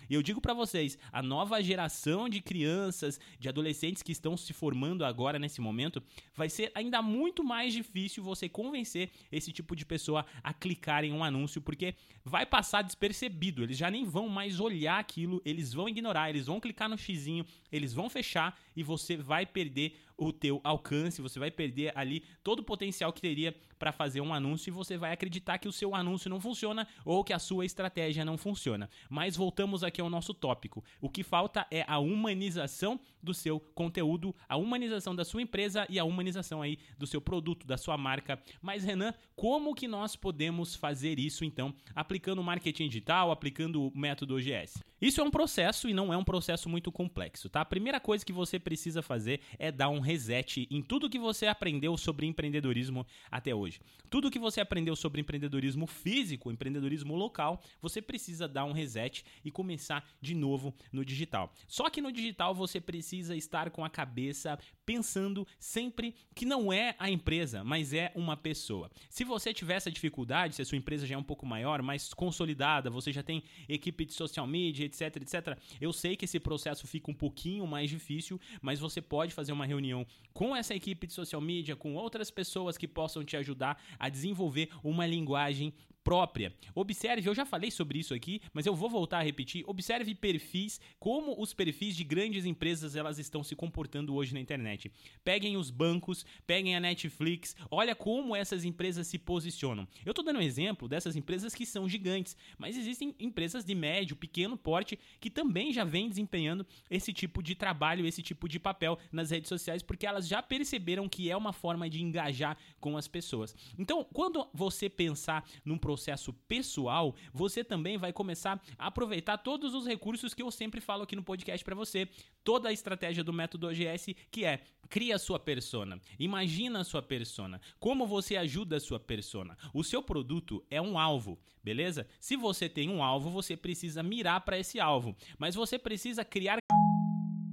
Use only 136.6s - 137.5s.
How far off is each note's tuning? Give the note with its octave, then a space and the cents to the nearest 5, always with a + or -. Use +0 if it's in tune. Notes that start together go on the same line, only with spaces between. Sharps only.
E3 +0 G#3 +5 G#5 +0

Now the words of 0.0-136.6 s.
E eu digo para vocês, a nova geração de crianças, de adolescentes que estão se formando agora nesse momento, vai ser ainda muito mais difícil você convencer esse tipo de pessoa a clicar em um anúncio, porque vai passar despercebido, eles já nem vão mais olhar aquilo, eles vão ignorar, eles vão clicar no xizinho, eles vão fechar e você vai perder o teu alcance, você vai perder ali todo o potencial que teria para fazer um anúncio e você vai acreditar que o seu anúncio não funciona ou que a sua estratégia não funciona. Mas voltamos aqui ao nosso tópico. O que falta é a humanização do seu conteúdo, a humanização da sua empresa e a humanização aí do seu produto, da sua marca. Mas Renan, como que nós podemos fazer isso então, aplicando marketing digital, aplicando o método OGS? Isso é um processo e não é um processo muito complexo, tá? A primeira coisa que você precisa fazer é dar um reset em tudo que você aprendeu sobre empreendedorismo até hoje. Tudo que você aprendeu sobre empreendedorismo físico, empreendedorismo local, você precisa dar um reset e começar de novo no digital. Só que no digital você precisa estar com a cabeça pensando sempre que não é a empresa, mas é uma pessoa. Se você tiver essa dificuldade, se a sua empresa já é um pouco maior, mais consolidada, você já tem equipe de social media, etc, etc, eu sei que esse processo fica um pouquinho mais difícil, mas você pode fazer uma reunião com essa equipe de social media, com outras pessoas que possam te ajudar a desenvolver uma linguagem própria. Observe, eu já falei sobre isso aqui, mas eu vou voltar a repetir. Observe perfis, como os perfis de grandes empresas elas estão se comportando hoje na internet. Peguem os bancos, peguem a Netflix, olha como essas empresas se posicionam. Eu estou dando um exemplo dessas empresas que são gigantes, mas existem empresas de médio, pequeno porte que também já vêm desempenhando esse tipo de trabalho, esse tipo de papel nas redes sociais, porque elas já perceberam que é uma forma de engajar com as pessoas. Então, quando você pensar num processo processo pessoal, você também vai começar a aproveitar todos os recursos que eu sempre falo aqui no podcast para você. Toda a estratégia do método OGS, que é cria a sua persona, imagina a sua persona, como você ajuda a sua persona. O seu produto é um alvo, beleza? Se você tem um alvo, você precisa mirar para esse alvo, mas você precisa criar